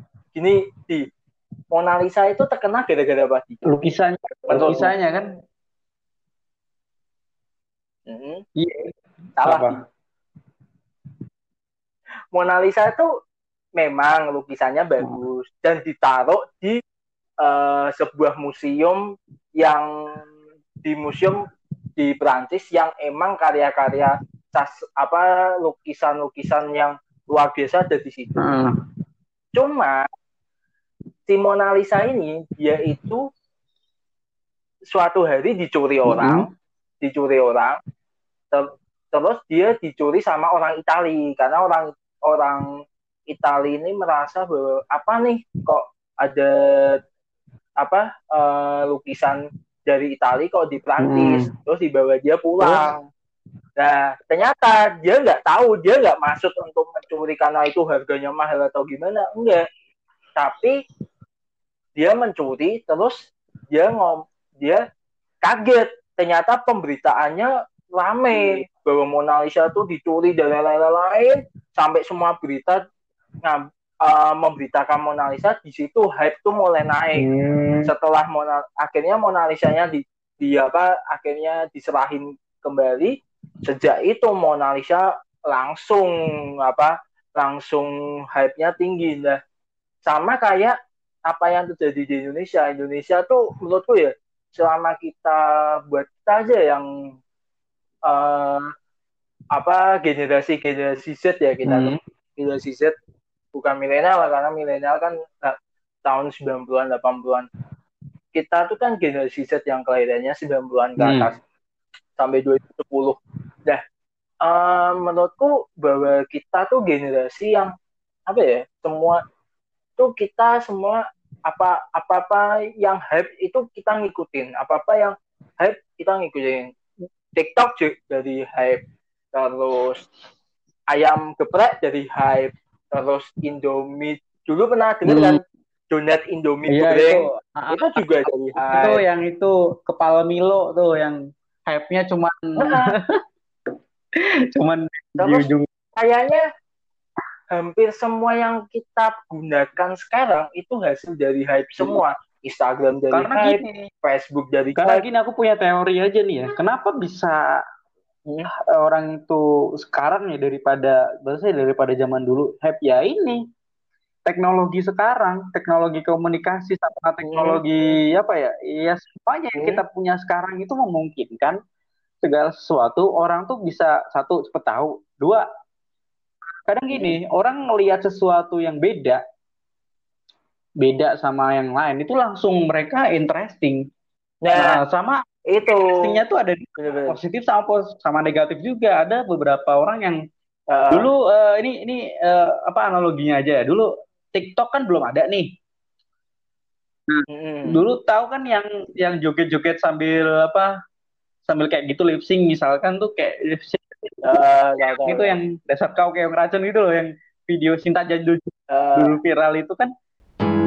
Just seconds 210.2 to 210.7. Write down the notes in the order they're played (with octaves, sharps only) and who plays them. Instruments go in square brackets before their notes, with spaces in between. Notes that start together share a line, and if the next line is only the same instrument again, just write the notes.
[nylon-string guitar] G2 E3 G#3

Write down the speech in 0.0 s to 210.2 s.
gini di Mona Lisa itu terkenal gara-gara apa? Lukisannya, lukisannya kan? Hmm. Iya. Salah. Mona Lisa itu memang lukisannya bagus dan ditaruh di uh, sebuah museum yang di museum di Prancis yang emang karya-karya apa lukisan-lukisan yang luar biasa ada di situ. Hmm. Cuma si Mona Lisa ini dia itu suatu hari dicuri orang, hmm. dicuri orang, ter terus dia dicuri sama orang Itali karena orang orang Italia ini merasa bahwa apa nih kok ada apa uh, lukisan dari Italia kok di Prancis hmm. terus dibawa dia pulang Nah, ternyata dia nggak tahu, dia nggak masuk untuk mencuri karena itu harganya mahal atau gimana, enggak. Tapi dia mencuri, terus dia ngom, dia kaget. Ternyata pemberitaannya rame bahwa Mona Lisa itu dicuri dan lain-lain, sampai semua berita ngam, uh, memberitakan Mona Lisa di situ hype tuh mulai naik. Hmm. Setelah Mona akhirnya Mona Lisa-nya di, di apa akhirnya diserahin kembali sejak itu Mona Lisa langsung apa langsung hype-nya tinggi nah sama kayak apa yang terjadi di Indonesia Indonesia tuh menurutku ya selama kita buat kita aja yang uh, apa generasi generasi Z ya kita hmm. generasi Z bukan milenial karena milenial kan nah, tahun 90-an 80-an kita tuh kan generasi Z yang kelahirannya 90-an ke hmm. atas hmm sampai 2010. Nah, uh, menurutku bahwa kita tuh generasi yang apa ya semua tuh kita semua apa apa apa yang hype itu kita ngikutin. Apa apa yang hype kita ngikutin. TikTok juga dari hype. Terus ayam geprek dari hype terus Indomie dulu pernah dengar kan hmm. donat Indomie iya, goreng itu, itu juga dari hype itu yang itu kepala Milo tuh yang hype-nya cuman cuman di ujung kayaknya hampir semua yang kita gunakan sekarang itu hasil dari hype semua. Instagram dari Karena hype, gini, Facebook dari Karena hype. gini aku punya teori aja nih ya. Kenapa bisa hmm. orang itu sekarang ya daripada bahasa daripada zaman dulu hype ya ini teknologi sekarang, teknologi komunikasi sama teknologi hmm. apa ya? Ya semuanya yang hmm. kita punya sekarang itu memungkinkan segala sesuatu orang tuh bisa satu cepet tahu, dua kadang gini hmm. orang melihat sesuatu yang beda beda sama yang lain itu langsung mereka interesting. Nah, nah sama itu interestingnya tuh ada positif sama sama negatif juga. Ada beberapa orang yang uh, dulu uh, ini ini uh, apa analoginya aja. Dulu TikTok kan belum ada nih. Nah, hmm. dulu tahu kan yang yang joget-joget sambil apa? Sambil kayak gitu lip sync misalkan tuh kayak lip sync uh, itu yang dasar kau kayak racun gitu loh yang video Sinta Jadul uh, dulu viral itu kan